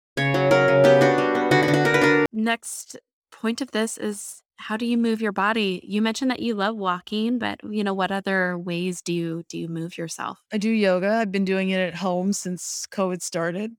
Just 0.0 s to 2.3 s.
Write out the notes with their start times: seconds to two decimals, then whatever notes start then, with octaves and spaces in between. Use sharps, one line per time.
0.17 C#3 C#5
0.34 F#3
0.51 F#3 A#4
0.68 C#3
0.84 B3 G4
1.01 D4 F#4
1.18 G3
1.35 B3
1.51 D3 F#4
1.63 F#4
1.68 D3
1.74 F#4
1.85 D3 A#4
1.94 B4
2.01 D4 A#4